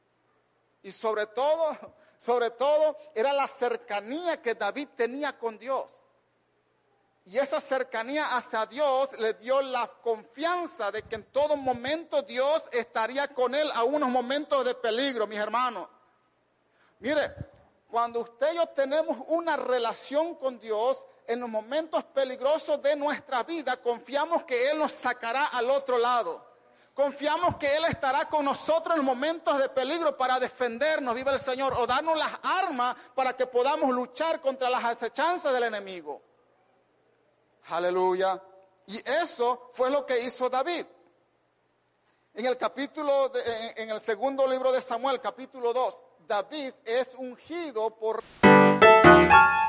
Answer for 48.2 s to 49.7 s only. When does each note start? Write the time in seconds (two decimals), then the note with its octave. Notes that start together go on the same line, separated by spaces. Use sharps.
48.43 D3 G3 B3 D4
48.82 A4 E5 A5
49.04 D#2 F3 D#5 F#6
49.30 G#5 A5 C#6 F6